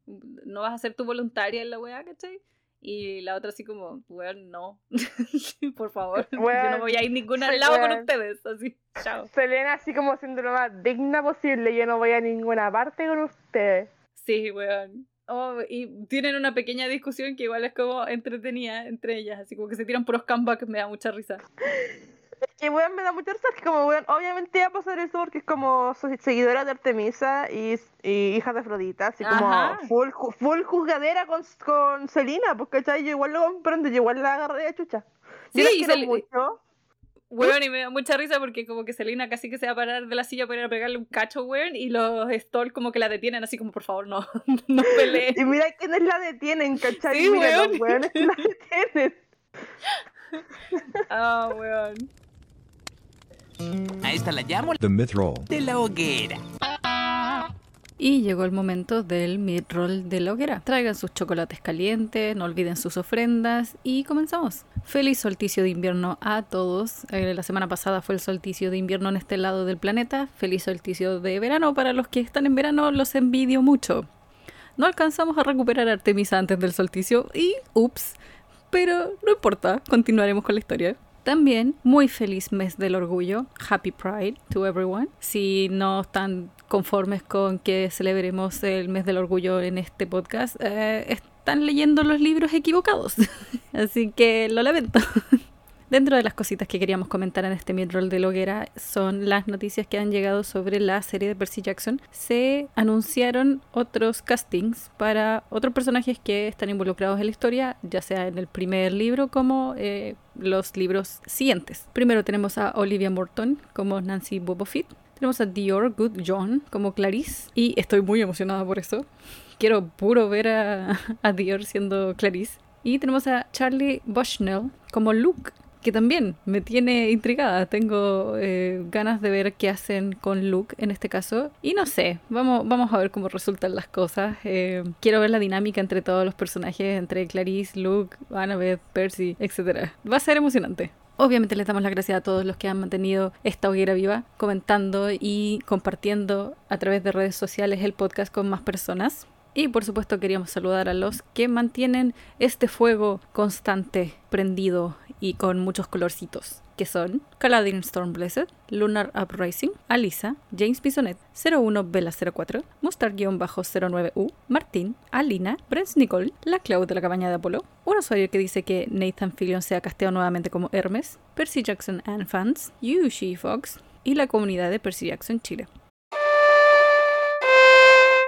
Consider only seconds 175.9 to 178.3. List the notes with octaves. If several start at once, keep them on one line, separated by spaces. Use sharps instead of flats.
D5
C5